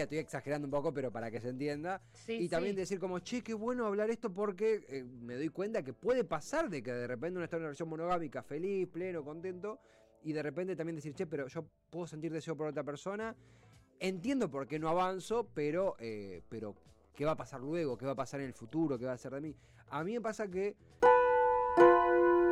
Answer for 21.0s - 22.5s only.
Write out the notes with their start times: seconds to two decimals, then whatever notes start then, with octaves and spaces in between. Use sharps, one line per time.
21.02 B4 A5
21.77 F4 B4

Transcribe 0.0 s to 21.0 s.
Estoy exagerando un poco, pero para que se entienda. Sí, y también sí. decir como, che, qué bueno hablar esto porque me doy cuenta que puede pasar de que de repente uno está en una relación monogámica, feliz, pleno, contento, y de repente también decir, che, pero yo puedo sentir deseo por otra persona. Entiendo por qué no avanzo, pero, pero ¿qué va a pasar luego? ¿Qué va a pasar en el futuro? ¿Qué va a hacer de mí? A mí me pasa que,